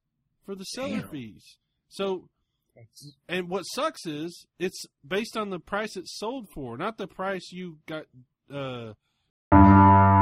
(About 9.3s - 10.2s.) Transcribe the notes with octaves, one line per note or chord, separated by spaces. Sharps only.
G2